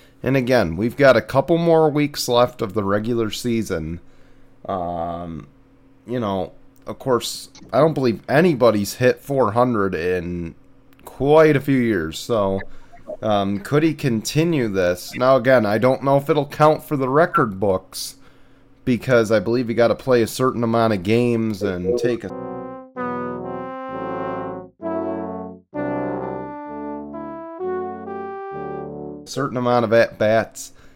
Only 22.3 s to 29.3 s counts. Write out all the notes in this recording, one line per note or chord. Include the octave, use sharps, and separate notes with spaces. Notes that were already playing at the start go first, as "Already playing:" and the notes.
Already playing: C2 B2 F#3 B3 C4
E2 B2 F#3 B3
C4
A1 A2 F#3
F#2 F#3 A3 E4
C2 C3 F#3 D4
D4
D2 D3 A3
E4
F#2 F#3 A3 F#4
G4
D2 D3 F#3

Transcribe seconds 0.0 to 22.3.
And again, we've got a couple more weeks left of the regular season. Um, you know, of course, I don't believe anybody's hit 400 in quite a few years. So, um, could he continue this? Now, again, I don't know if it'll count for the record books because I believe you got to play a certain amount of games and take a